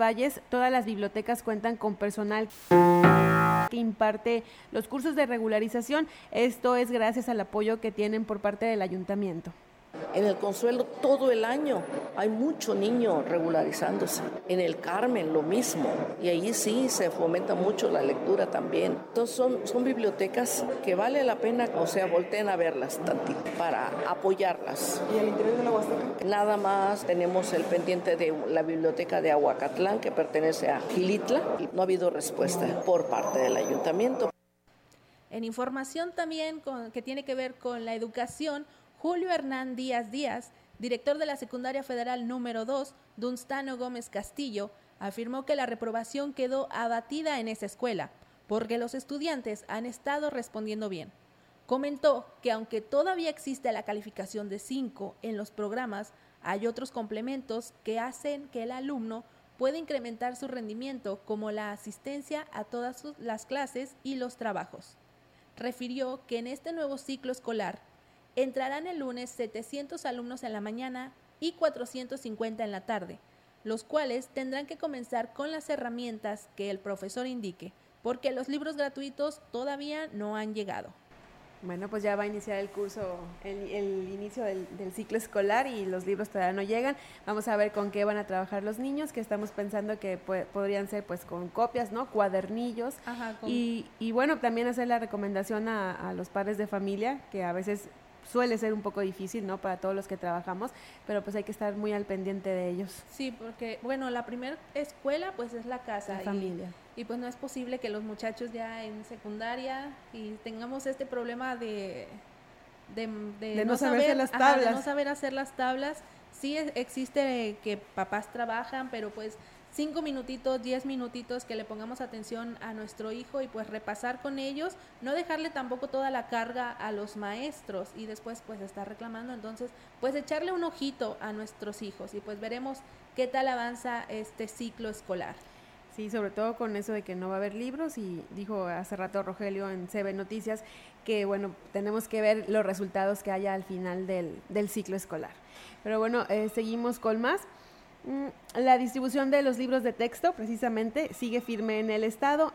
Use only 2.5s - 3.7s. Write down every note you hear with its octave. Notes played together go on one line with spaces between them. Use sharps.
F3
A1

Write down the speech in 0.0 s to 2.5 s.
Valles, todas las bibliotecas cuentan con personal